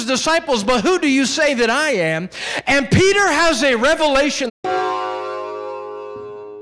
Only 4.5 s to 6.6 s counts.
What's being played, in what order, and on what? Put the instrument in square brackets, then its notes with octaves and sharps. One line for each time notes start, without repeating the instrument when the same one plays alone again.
[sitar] G#2 [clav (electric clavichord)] F#4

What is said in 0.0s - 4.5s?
disciples, But who do you say that I am? And Peter has a revelation.